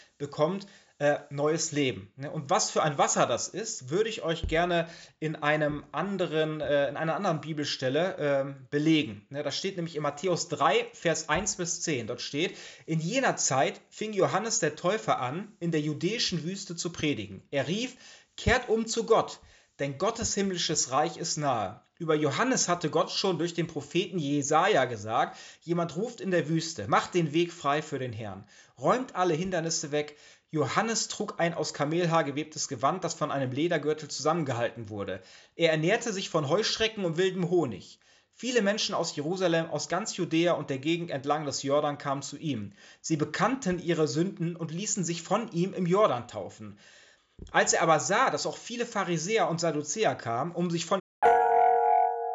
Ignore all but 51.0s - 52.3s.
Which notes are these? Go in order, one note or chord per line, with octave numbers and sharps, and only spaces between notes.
A#4 F5 F#5 G#5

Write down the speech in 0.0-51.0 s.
bekommt äh, neues Leben. Ne? Und was für ein Wasser das ist, würde ich euch gerne in einem anderen, äh, in einer anderen Bibelstelle äh, belegen. Ne? Das steht nämlich in Matthäus 3, Vers 1 bis 10. Dort steht, in jener Zeit fing Johannes der Täufer an, in der judäischen Wüste zu predigen. Er rief, kehrt um zu Gott, denn Gottes himmlisches Reich ist nahe. Über Johannes hatte Gott schon durch den Propheten Jesaja gesagt: Jemand ruft in der Wüste, macht den Weg frei für den Herrn, räumt alle Hindernisse weg, Johannes trug ein aus Kamelhaar gewebtes Gewand, das von einem Ledergürtel zusammengehalten wurde. Er ernährte sich von Heuschrecken und wildem Honig. Viele Menschen aus Jerusalem, aus ganz Judäa und der Gegend entlang des Jordan kamen zu ihm. Sie bekannten ihre Sünden und ließen sich von ihm im Jordan taufen. Als er aber sah, dass auch viele Pharisäer und Sadduzäer kamen, um sich von